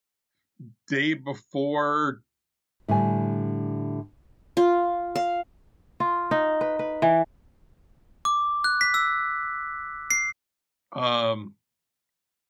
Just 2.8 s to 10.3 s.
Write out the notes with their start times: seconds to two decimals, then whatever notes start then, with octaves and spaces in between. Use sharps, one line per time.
2.88 A2 D3 G3 G#5
4.57 F4
5.15 F5
6.00 F4
6.31 D#4
6.61 B4
6.79 B4
7.02 E3
8.25 D6
8.64 F#6
8.81 B6
8.94 E6
10.11 C7